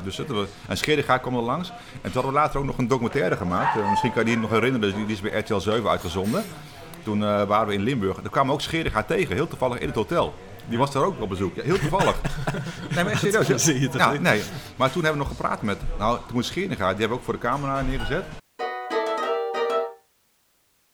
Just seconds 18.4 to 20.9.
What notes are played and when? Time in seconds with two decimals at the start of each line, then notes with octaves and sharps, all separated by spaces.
18.59 F#4 B4 D#5
18.90 E4 A4 D5 D#5
19.06 E5
19.17 D#5
19.22 G4 A#4 D5 E5
19.54 G4 A#4 D5 D#5
19.70 E5